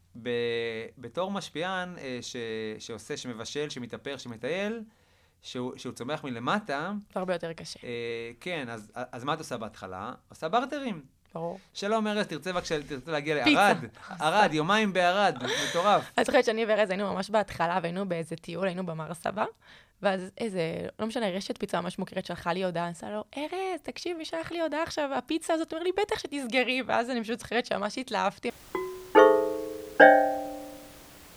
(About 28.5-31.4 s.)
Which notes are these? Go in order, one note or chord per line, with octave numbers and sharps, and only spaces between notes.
F#4
D#4 G#4 A4 C5 E5 C#6
D4 C5 C#5 D#5 E5 G5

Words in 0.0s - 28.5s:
ב, בתור משפיען אה, ש, שעושה, שמבשל, שמתאפר, שמטייל, שהוא, שהוא צומח מלמטה, זה הרבה יותר קשה, אה, כן, אז, אז מה את עושה בהתחלה? עושה בארטרים. ברור. שלום ארז, תרצה בבקשה, תרצה להגיע. לערד? ערד, יומיים בערד, מטורף. אני זוכרת שאני וארז היינו ממש בהתחלה, והיינו באיזה טיול, היינו במר סבא, ואז איזה, לא משנה, רשת פיצה ממש מוכרת שלחה לי הודעה, עשה לו, ארז, תקשיב, מי שלח לי הודעה עכשיו, הפיצה הזאת, אומר לי, בטח שתסגרי, ואז אני פשוט זוכרת שממש התלהבתי